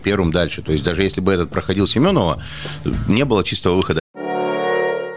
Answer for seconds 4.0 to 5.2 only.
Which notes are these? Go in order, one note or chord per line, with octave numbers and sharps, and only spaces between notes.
D2 F#3 A#4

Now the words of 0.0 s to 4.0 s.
первым дальше. То есть даже если бы этот проходил Семенова, не было чистого выхода